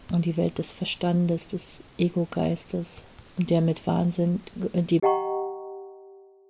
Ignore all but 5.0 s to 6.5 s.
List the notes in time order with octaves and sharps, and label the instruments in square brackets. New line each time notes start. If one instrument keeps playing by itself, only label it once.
[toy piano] G4 D#5 F#5 G5 A#5 C#6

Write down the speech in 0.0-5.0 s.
und die Welt des Verstandes, des Ego-Geistes, der mit Wahnsinn, die